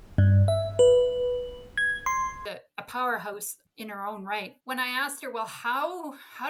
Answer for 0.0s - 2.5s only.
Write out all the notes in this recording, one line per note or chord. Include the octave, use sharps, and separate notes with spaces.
G2
E5
B4
G#6
C6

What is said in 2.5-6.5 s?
a, a powerhouse in her own right. When I asked her, well, how how